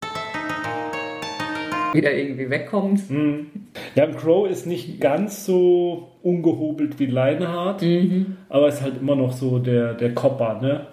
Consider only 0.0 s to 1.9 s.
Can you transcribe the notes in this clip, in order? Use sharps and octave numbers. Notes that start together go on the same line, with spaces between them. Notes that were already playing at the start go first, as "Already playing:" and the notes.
A4
E5
D#4
D#4
A#2
C#5
A5
D#4
A#4
F4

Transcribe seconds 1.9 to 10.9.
wieder irgendwie wegkommt. Mhm. Ja, Crow ist nicht ganz so ungehobelt wie Leinhardt, mhm. aber ist halt immer noch so der, der Kopper. Ne?